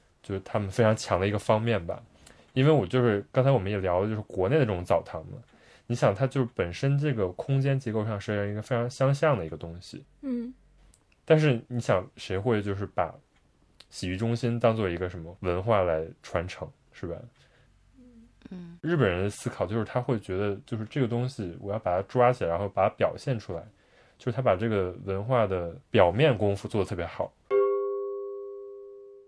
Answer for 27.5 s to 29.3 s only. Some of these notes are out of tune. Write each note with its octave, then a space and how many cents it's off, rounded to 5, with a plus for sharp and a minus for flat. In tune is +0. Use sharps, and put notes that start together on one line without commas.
G4 +35 C5 -35 C#6 +0